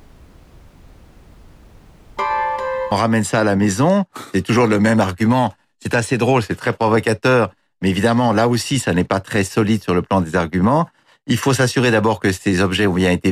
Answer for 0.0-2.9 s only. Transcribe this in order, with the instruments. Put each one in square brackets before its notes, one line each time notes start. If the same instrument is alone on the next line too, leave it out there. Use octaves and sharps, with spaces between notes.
[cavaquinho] C5 D5 B5 [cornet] A5
[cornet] C5 [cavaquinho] B5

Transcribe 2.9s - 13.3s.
on ramène ça à la maison. C'est toujours le même argument. C'est assez drôle, c'est très provocateur. Mais évidemment, là aussi, ça n'est pas très solide sur le plan des arguments. Il faut s'assurer d'abord que ces objets ont bien été